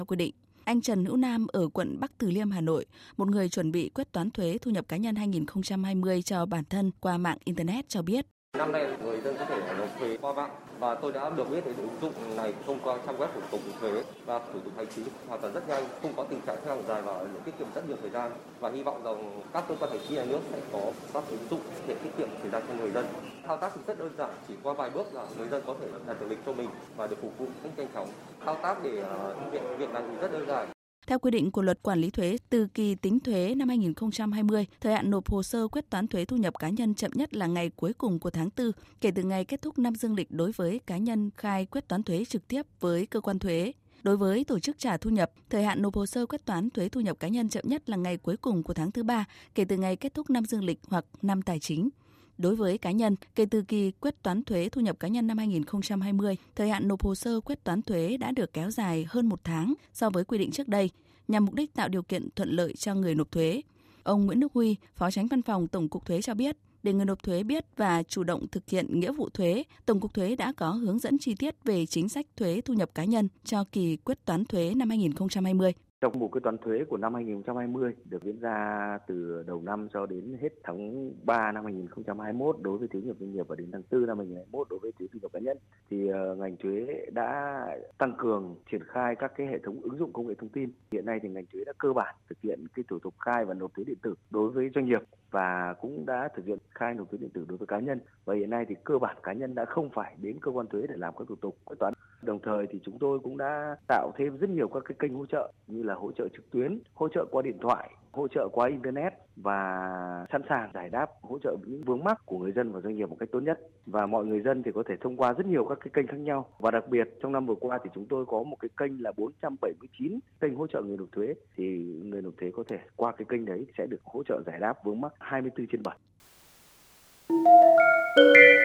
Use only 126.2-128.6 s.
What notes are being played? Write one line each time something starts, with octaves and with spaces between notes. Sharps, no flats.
E4
F5
E5
F6 C#7
D4 B4 C#5 F#6 G7
A6 B6 C7 D7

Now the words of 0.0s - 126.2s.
quy định. Anh Trần Hữu Nam ở quận Bắc Từ Liêm, Hà Nội, một người chuẩn bị quyết toán thuế thu nhập cá nhân 2020 cho bản thân qua mạng Internet cho biết. Năm nay người dân có thể nộp thuế qua mạng và tôi đã được biết đến ứng dụng này thông qua trang web của tổng cục thuế và thủ tục hành chính hoàn toàn rất nhanh, không có tình trạng xếp hàng dài và tiết kiệm rất nhiều thời gian và hy vọng rằng các cơ quan hành chính nhà nước sẽ có các ứng dụng để tiết kiệm thời gian cho người dân. Thao tác thì rất đơn giản, chỉ qua vài bước là người dân có thể đặt được lịch cho mình và được phục vụ rất nhanh chóng. Thao tác để à, thực hiện việc này thì rất đơn giản. Theo quy định của luật quản lý thuế, từ kỳ tính thuế năm 2020, thời hạn nộp hồ sơ quyết toán thuế thu nhập cá nhân chậm nhất là ngày cuối cùng của tháng 4 kể từ ngày kết thúc năm dương lịch đối với cá nhân khai quyết toán thuế trực tiếp với cơ quan thuế. Đối với tổ chức trả thu nhập, thời hạn nộp hồ sơ quyết toán thuế thu nhập cá nhân chậm nhất là ngày cuối cùng của tháng thứ ba kể từ ngày kết thúc năm dương lịch hoặc năm tài chính. Đối với cá nhân, kể từ kỳ quyết toán thuế thu nhập cá nhân năm 2020, thời hạn nộp hồ sơ quyết toán thuế đã được kéo dài hơn một tháng so với quy định trước đây, nhằm mục đích tạo điều kiện thuận lợi cho người nộp thuế. Ông Nguyễn Đức Huy, Phó Tránh Văn phòng Tổng cục Thuế cho biết, để người nộp thuế biết và chủ động thực hiện nghĩa vụ thuế, Tổng cục Thuế đã có hướng dẫn chi tiết về chính sách thuế thu nhập cá nhân cho kỳ quyết toán thuế năm 2020. Trong mục cái toán thuế của năm 2020 được diễn ra từ đầu năm cho đến hết tháng 3 năm 2021 đối với thuế nhập doanh nghiệp và đến tháng 4 năm 2021 đối với thuế thu nhập cá nhân, thì ờ, ngành thuế đã tăng cường triển khai các cái hệ thống ứng dụng công nghệ thông tin. Hiện nay thì ngành thuế đã cơ bản thực hiện cái thủ tục khai và nộp thuế điện tử đối với doanh nghiệp và cũng đã thực hiện khai nộp thuế điện tử đối với cá nhân và hiện nay thì cơ bản cá nhân đã không phải đến cơ quan thuế để làm các thủ tục quyết toán đồng thời thì chúng tôi cũng đã tạo thêm rất nhiều các cái kênh hỗ trợ như là hỗ trợ trực tuyến, hỗ trợ qua điện thoại, hỗ trợ qua internet và sẵn sàng giải đáp, hỗ trợ những vướng mắc của người dân và doanh nghiệp một cách tốt nhất. Và mọi người dân thì có thể thông qua rất nhiều các cái kênh khác nhau. Và đặc biệt, trong năm vừa qua thì chúng tôi có một cái kênh là 479 kênh hỗ trợ người nộp thuế. Thì người nộp thuế có thể qua cái kênh đấy sẽ được hỗ trợ giải đáp vướng mắc 24 trên 7.